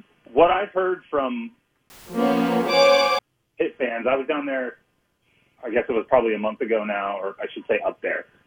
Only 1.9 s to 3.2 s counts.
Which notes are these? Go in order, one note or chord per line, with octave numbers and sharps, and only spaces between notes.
F3 A#3 B3 C#4
C5 C#5 F#5 G#5 D6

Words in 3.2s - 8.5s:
Pitt fans, I was down there I guess it was probably a month ago now, or I should say up there.